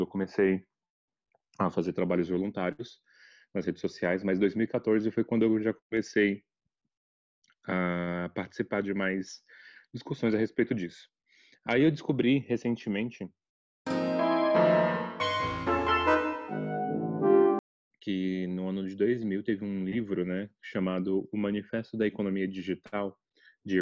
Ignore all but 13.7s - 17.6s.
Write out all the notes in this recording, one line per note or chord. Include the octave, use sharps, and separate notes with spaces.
F3 G#3 A#3 C4 D#4
E4 D5 G#5 C6
F#2 D#3 F3 A3 A#3 B4
G2 B4 D#5 C6 C#6
A1 F2 A2
E2 C#4 F4 A4
A4 C6
D#4 B4
G#1 F#5
A1 D3
G#3 C#4 D4 F4 G4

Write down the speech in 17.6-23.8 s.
que no ano de 2000 teve um livro, né, chamado O Manifesto da Economia Digital, de